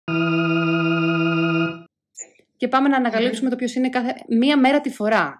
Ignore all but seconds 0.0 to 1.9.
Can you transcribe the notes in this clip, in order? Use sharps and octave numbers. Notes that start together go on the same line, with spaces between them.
E3 D#6 F6